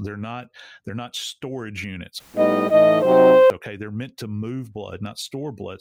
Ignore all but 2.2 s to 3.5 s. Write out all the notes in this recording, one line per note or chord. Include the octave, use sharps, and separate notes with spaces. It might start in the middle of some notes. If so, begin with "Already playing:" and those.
A2 G3 B3 D#4 D#5
A2 E3 A3 D#4 D#5
C3 F#3 C4 D#4 C5